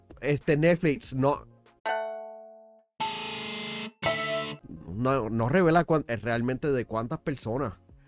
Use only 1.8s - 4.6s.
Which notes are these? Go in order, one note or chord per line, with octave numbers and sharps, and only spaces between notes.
A3 F#5
A3 G#4 A4
D3 A3 E5 C#7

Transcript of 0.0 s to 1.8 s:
este Netflix no,